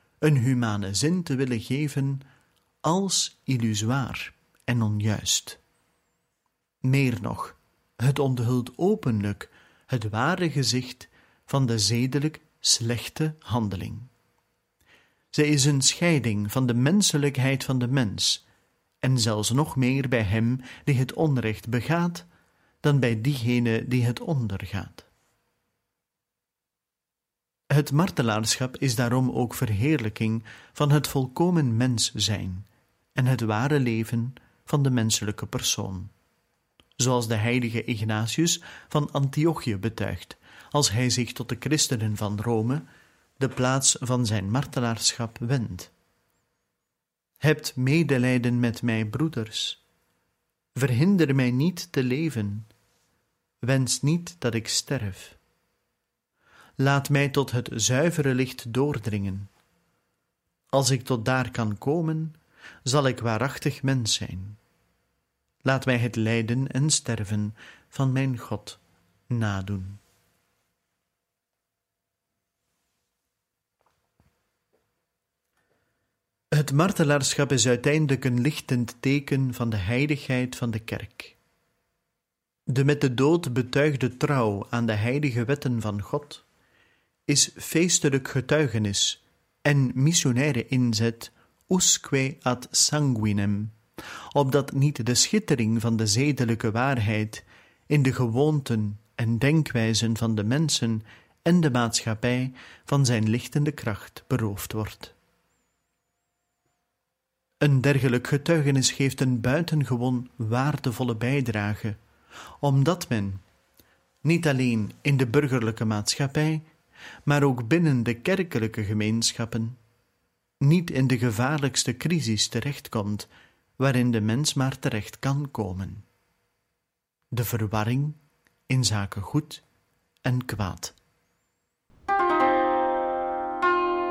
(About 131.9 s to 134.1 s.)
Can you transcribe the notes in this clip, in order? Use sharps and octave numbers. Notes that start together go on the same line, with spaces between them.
G4
F4
D#4
C4
F4